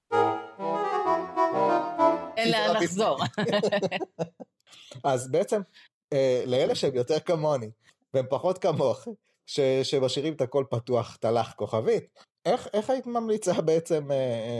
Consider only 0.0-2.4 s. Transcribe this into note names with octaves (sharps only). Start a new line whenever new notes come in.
A2 G#4 A#4
E3 G3
G#4
G4
F#4 G#4
F2 E4 F#4
E4 F#4
C3 D#3 G3
D#4 F4
F2 D4 E4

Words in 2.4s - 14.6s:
אין לאן לחזור. אז בעצם אה, לאלה שהם יותר כמוני והם פחות כמוך שמשאירים את הכל פתוח תלך כוכבית איך איך היית ממליצה בעצם.